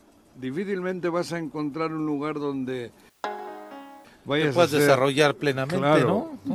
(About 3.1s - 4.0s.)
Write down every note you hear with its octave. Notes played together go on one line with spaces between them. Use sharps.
G#3 F#4
F#4
D#4
C#4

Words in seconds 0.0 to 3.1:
difícilmente vas a encontrar un lugar donde